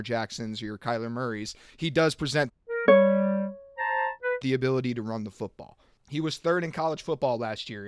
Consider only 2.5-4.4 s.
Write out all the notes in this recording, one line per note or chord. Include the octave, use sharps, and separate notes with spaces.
A#4
G3 C#5
C5 A5 A#5
B4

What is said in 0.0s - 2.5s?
Jacksons or your Kyler Murrays, he does present